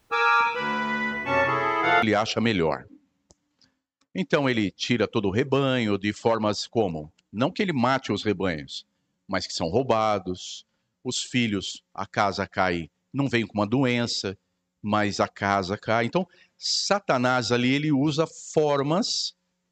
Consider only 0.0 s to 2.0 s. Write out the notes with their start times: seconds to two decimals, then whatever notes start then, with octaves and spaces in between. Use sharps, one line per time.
0.12 A#4 G#5 D6 E6
0.55 D2 B4 B5
1.25 F#2 C3 C#4 A5 C#6
1.47 E4 G#4 A4
1.82 A#2 E3 F3 A4 F5 F#5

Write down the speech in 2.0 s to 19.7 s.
ele acha melhor. Então ele tira todo o rebanho de formas como? Não que ele mate os rebanhos, mas que são roubados, os filhos, a casa cai não vem com uma doença, mas a casa cai. Então, Satanás ali ele usa formas